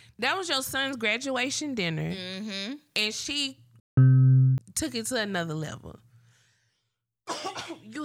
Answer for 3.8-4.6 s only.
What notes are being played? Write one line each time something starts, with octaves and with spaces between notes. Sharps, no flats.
C3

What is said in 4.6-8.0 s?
took it to another level. you